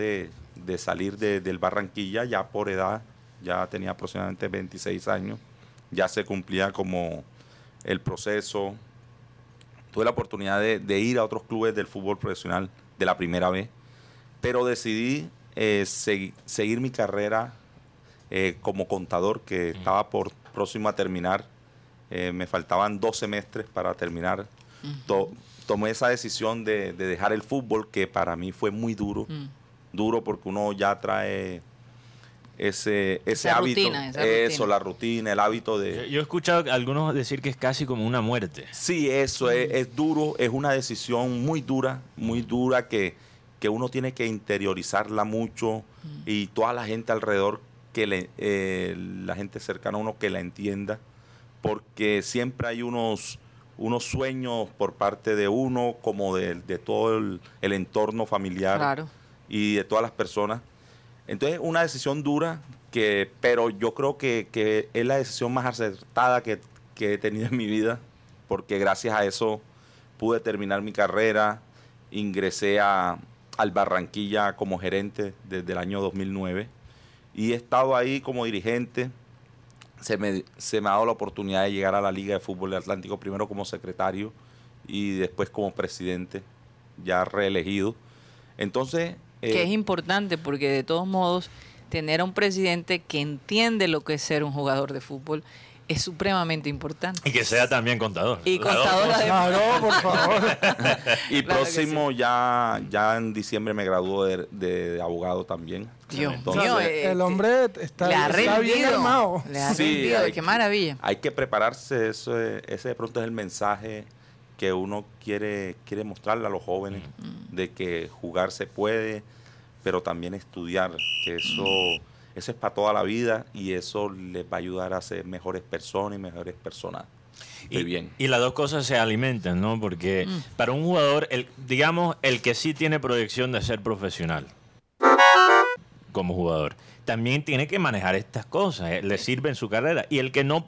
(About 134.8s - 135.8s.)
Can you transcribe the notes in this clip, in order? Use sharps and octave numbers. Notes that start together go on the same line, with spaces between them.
C4 C#4 F4 G4 A4 A#4
C#5 F#5 G#5 A#5 B5
F#4 E6 F#6 G6
F4 G4 A#4 D5 F#5 G5
B4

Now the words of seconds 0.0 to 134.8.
de, de salir de- del Barranquilla ya por edad, ya tenía aproximadamente 26 años, ya se cumplía como el proceso. Tuve la oportunidad de, de ir a otros clubes del fútbol profesional de la primera vez, pero decidí eh, segui- seguir mi carrera eh, como contador que estaba por próximo a terminar. Eh, me faltaban dos semestres para terminar. To- tomé esa decisión de, de dejar el fútbol que para mí fue muy duro. Duro porque uno ya trae ese, ese hábito. rutina, esa eso, rutina. la rutina, el hábito de... yo he escuchado a algunos decir que es casi como una muerte. Sí, eso es, es duro, es una decisión muy dura, muy dura que, que uno tiene que interiorizarla mucho y toda la gente alrededor, que le, eh, la gente cercana a uno que la entienda, porque siempre hay unos, unos sueños por parte de uno, como de, de todo el, el entorno familiar Claro. y de todas las personas. Entonces, una decisión dura, que, pero yo creo que, que es la decisión más acertada que, que he tenido en mi vida, porque gracias a eso pude terminar mi carrera, ingresé a, al Barranquilla como gerente desde el año 2009 y he estado ahí como dirigente. Se me, se me ha dado la oportunidad de llegar a la Liga de Fútbol del Atlántico primero como secretario y después como presidente, ya reelegido. Entonces... que eh, es importante porque de todos modos tener a un presidente que entiende lo que es ser un jugador de fútbol es supremamente importante. Y que sea también contador. Y contador. Claro, por favor. y Claro próximo ya, ya en diciembre me graduó de, de abogado también. Dios Entonces, mío, eh, el hombre está, le ha está bien rendido. armado. Le ha Sí, rendido, hay qué que- maravilla. Hay que prepararse, eso es- ese de pronto es el mensaje que uno quiere, quiere mostrarle a los jóvenes, de que jugar se puede, pero también estudiar, que eso, eso es para toda la vida y eso les va a ayudar a ser mejores personas y mejores personas. Y, bien. y las dos cosas se alimentan, ¿no? Porque para un jugador, el, digamos, el que sí tiene proyección de ser profesional